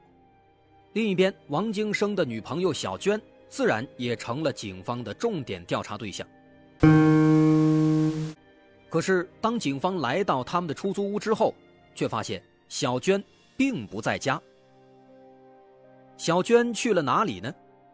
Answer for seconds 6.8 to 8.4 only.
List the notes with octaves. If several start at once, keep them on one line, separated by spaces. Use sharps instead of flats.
D#3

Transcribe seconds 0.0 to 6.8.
另一边，王京生的女朋友小娟自然也成了警方的重点调查对象。